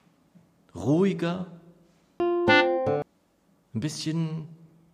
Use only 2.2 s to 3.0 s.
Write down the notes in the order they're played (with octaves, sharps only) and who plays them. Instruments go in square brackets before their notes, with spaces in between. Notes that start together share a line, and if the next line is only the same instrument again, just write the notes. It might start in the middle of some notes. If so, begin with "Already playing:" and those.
Already playing: [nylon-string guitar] F4
[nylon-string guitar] C4 [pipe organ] D4
[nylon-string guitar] D3